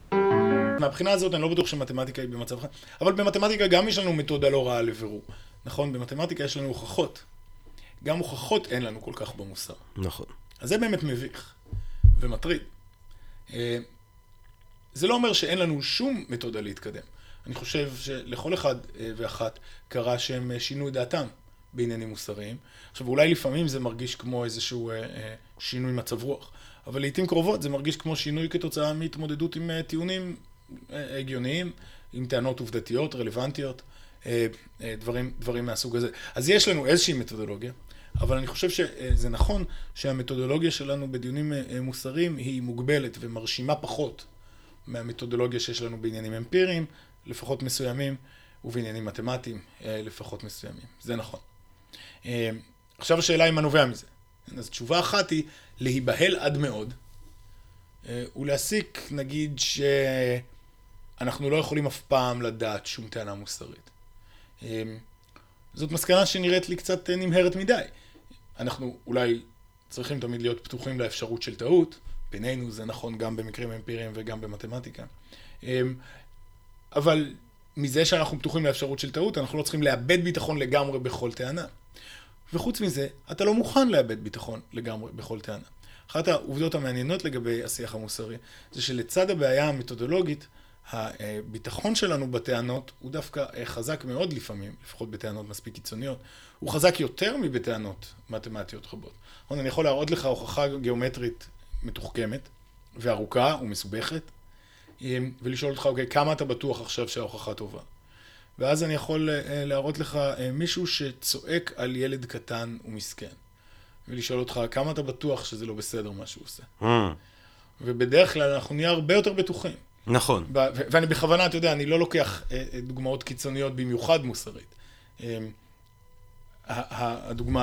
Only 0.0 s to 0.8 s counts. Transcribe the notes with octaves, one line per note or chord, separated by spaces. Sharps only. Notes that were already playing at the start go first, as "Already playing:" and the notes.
G3
A2
C#4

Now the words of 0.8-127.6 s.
מהבחינה הזאת אני לא בטוח שמתמטיקה היא במצב אחר, אבל במתמטיקה גם יש לנו מתודה לא רעה לבירור. נכון? במתמטיקה יש לנו הוכחות. גם הוכחות אין לנו כל כך במוסר. נכון. אז זה באמת מביך ומטריד. זה לא אומר שאין לנו שום מתודה להתקדם. אני חושב שלכל אחד אה, ואחת קרה שהם אה, שינו את דעתם בעניינים מוסריים. עכשיו, אולי לפעמים זה מרגיש כמו איזשהו אה, שינוי מצב רוח, אבל לעיתים קרובות זה מרגיש כמו שינוי כתוצאה מהתמודדות עם טיעונים הגיוניים, עם טענות עובדתיות, רלוונטיות, דברים, דברים מהסוג הזה. אז יש לנו איזושהי מתודולוגיה, אבל אני חושב שזה נכון שהמתודולוגיה שלנו בדיונים מוסריים היא מוגבלת ומרשימה פחות מהמתודולוגיה שיש לנו בעניינים אמפיריים, לפחות מסוימים, ובעניינים מתמטיים, אה, לפחות מסוימים. זה נכון. אה, עכשיו השאלה היא מה נובע מזה. אז תשובה אחת היא להיבהל עד מאוד, אה, ולהסיק, נגיד, שאנחנו לא יכולים אף פעם לדעת שום טענה מוסרית. זאת מסקנה שנראית לי קצת נמהרת מדי. אנחנו אולי צריכים תמיד להיות פתוחים לאפשרות של טעות, בינינו זה נכון גם במקרים אמפיריים וגם במתמטיקה. אמ, אבל מזה שאנחנו פתוחים לאפשרות של טעות, אנחנו לא צריכים לאבד ביטחון לגמרי בכל טענה. וחוץ מזה, אתה לא מוכן לאבד ביטחון לגמרי בכל טענה. אחת העובדות המעניינות לגבי השיח המוסרי, זה שלצד הבעיה המתודולוגית, הביטחון שלנו בטענות הוא דווקא חזק מאוד לפעמים, לפחות בטענות מספיק קיצוניות, הוא חזק יותר מבטענות מתמטיות רבות. אני יכול להראות לך הוכחה גיאומטרית מתוחכמת וארוכה ומסובכת, ולשאול אותך, אוקיי, כמה אתה בטוח עכשיו שההוכחה טובה? ואז אני יכול אה, להראות לך אה, מישהו שצועק על ילד קטן ומסכן, ולשאול אותך, כמה אתה בטוח שזה לא בסדר מה שהוא עושה? Mm. ובדרך כלל אנחנו נהיה הרבה יותר בטוחים. נכון. ואני בכוונה, אתה יודע, אני לא לוקח אה, דוגמאות קיצוניות במיוחד מוסרית. הדוגמה